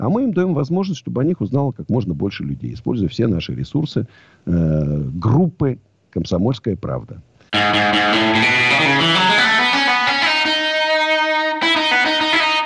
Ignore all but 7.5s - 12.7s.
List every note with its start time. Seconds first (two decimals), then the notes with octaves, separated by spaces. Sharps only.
7.54 G#2
7.74 G#2
7.93 G#2
8.13 A2
8.35 A2
8.42 B2
8.70 C#3
8.80 D#3
8.85 C#3
9.00 E3
9.15 F#3
9.29 G#3
9.38 B3
9.44 A3
9.59 B3
9.73 C#4
9.87 B3
10.07 C#4
10.22 E4
10.26 D#4
10.45 D#4
11.63 E4
11.76 D#4
11.91 B3
12.06 D#4
12.21 D#4
12.33 E4
12.40 D#4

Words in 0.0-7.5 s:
А мы им даем возможность, чтобы о них узнало как можно больше людей, используя все наши ресурсы э, группы «Комсомольская правда».